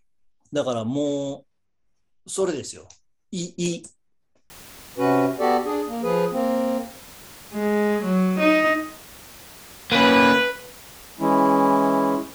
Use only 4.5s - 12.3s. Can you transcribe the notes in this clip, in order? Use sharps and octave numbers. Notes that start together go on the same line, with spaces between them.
C3 C#4 F#4 B4
B3 F#4 G4 A4 D5
D4 G#4
A#3
F3 G#4 B4
A#3 C4
G#3
F#3
D#4
A#3 C#4 B4
E3 G#3 C#4 E4